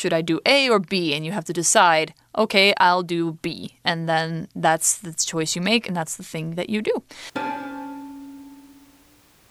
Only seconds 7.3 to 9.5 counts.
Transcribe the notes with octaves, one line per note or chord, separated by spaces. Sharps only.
C#4 D4 C5 G#5 A5